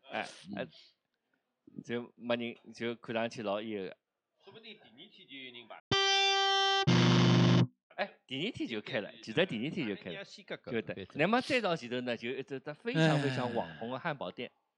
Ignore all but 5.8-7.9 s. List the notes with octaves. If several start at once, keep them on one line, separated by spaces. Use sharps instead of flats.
G4
B2 F3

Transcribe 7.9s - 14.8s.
哎，第二天就开了，其实第二天就开了，先格格就的。那么再到前头呢，就有一只只非常非常网红的汉堡店，